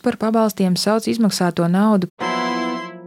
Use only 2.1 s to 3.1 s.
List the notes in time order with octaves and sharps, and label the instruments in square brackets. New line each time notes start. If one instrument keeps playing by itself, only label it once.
[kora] F3 F#3 A#3 [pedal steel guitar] B3 [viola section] E4 [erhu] C6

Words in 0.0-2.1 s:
par pabalstiem sauc izmaksāto naudu